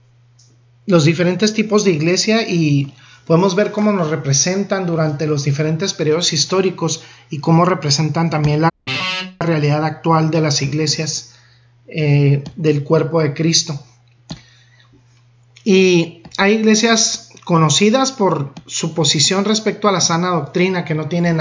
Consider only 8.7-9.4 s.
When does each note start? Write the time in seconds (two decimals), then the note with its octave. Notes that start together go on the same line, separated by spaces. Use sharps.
8.88 C3
8.94 D3
9.01 F#3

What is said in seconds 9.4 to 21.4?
realidad actual de las iglesias eh, del cuerpo de Cristo. Y hay iglesias conocidas por su posición respecto a la sana doctrina, que no tienen